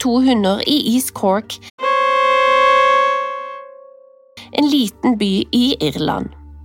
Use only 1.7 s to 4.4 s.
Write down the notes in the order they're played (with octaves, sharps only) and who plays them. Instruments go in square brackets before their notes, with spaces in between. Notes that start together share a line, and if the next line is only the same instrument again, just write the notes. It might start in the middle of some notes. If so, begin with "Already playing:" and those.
[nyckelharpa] C5 C#5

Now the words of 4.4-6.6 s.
en liten by i Irland.